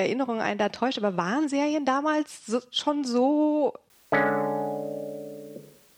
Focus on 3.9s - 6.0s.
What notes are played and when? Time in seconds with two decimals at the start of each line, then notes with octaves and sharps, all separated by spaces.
4.12 D3 G#3 C#4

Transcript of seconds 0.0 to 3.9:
Erinnerung einen da täuscht, aber waren Serien damals so, schon so,